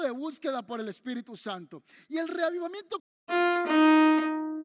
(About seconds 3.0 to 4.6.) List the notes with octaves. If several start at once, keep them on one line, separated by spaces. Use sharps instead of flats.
F4
D#4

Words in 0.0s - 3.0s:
de búsqueda por el Espíritu Santo. Y el reavivamiento